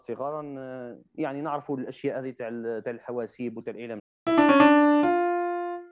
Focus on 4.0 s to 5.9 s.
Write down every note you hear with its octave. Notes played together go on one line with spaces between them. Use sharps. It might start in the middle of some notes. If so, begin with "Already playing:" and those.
E4
D4
C#4
D4
F4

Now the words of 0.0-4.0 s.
صغارا يعني نعرف الأشياء هذه تاع تاع الحواسيب وتاع الإعلام